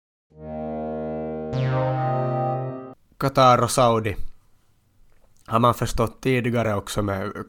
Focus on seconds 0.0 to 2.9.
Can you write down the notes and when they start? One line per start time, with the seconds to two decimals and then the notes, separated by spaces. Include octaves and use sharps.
0.33 D#2 D#3
1.53 C3
1.67 C4 D#4
1.94 A#2 G4 D#5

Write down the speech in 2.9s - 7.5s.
Qatar och Saudi. Har man förstått tidigare också med...